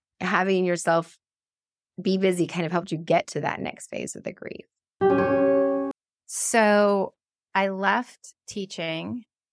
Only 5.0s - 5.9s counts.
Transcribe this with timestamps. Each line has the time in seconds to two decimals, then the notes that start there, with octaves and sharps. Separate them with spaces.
5.01 G4
5.10 C#4
5.18 C#5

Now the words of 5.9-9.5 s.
So I left teaching